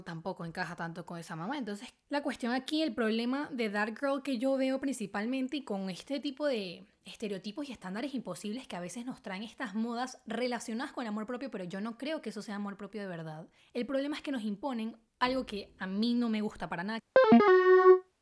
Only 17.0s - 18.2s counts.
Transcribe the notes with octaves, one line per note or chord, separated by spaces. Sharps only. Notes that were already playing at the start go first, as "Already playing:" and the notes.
C5
A4
A#3
G#4
F#4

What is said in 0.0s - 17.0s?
tampoco encaja tanto con esa mamá. Entonces la cuestión aquí, el problema de Dark Girl que yo veo principalmente y con este tipo de estereotipos y estándares imposibles que a veces nos traen estas modas relacionadas con el amor propio, pero yo no creo que eso sea amor propio de verdad. El problema es que nos imponen algo que a mí no me gusta para nada,